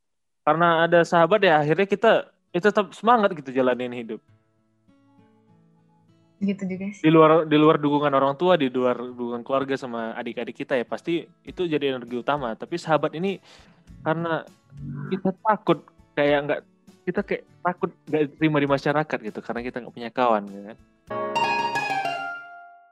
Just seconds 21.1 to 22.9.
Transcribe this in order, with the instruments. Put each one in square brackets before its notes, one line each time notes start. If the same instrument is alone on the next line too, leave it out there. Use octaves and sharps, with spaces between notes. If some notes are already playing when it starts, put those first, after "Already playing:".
Already playing: [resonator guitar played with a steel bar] A#2 G#3 C#4
A#5
G#5
A#5
G#5
G5
F5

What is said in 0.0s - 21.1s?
Karena ada sahabat ya akhirnya kita itu tetap semangat gitu jalanin hidup Gitu juga sih. di luar di luar dukungan orang tua di luar dukungan keluarga sama adik-adik kita ya pasti itu jadi energi utama tapi sahabat ini karena kita takut kayak nggak kita kayak takut nggak terima di masyarakat gitu karena kita nggak punya kawan gitu kan